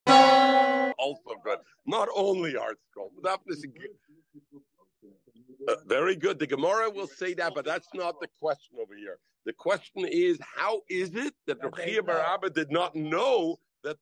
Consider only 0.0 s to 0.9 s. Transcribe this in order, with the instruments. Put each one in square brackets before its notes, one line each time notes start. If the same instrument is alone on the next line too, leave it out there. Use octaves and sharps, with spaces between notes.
[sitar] B3 C4 C#5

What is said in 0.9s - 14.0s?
also good. Not only ArtScroll, but uh, very good. The Gemara will say that, but that's not the question over here. The question is, how is it that Rabbi Bar Abba did not know that